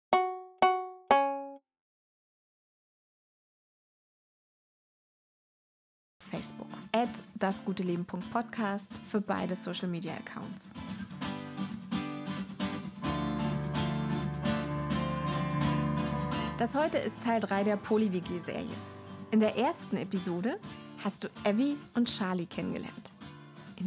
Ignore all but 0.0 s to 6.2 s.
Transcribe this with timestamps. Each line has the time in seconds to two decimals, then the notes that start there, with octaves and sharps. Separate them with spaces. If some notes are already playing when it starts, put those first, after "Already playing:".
0.13 F#4
0.62 F#4
1.11 C#4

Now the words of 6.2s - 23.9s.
Facebook. At dasguteleben.podcast für beide Social Media Accounts. Das heute ist Teil 3 der Poly-WG-Serie. In der ersten Episode hast du Evie und Charlie kennengelernt. In